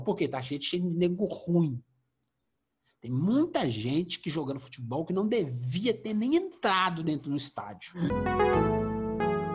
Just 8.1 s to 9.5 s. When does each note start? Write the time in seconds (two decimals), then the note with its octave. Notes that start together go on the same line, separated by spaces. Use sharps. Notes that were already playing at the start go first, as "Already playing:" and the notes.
Already playing: G#1 F#2 C#3 G#3 B3 B4
8.26 F#4
8.40 G#4
8.53 B1 A2 E3 A3 A4
9.20 F#2 E3 A3 G#4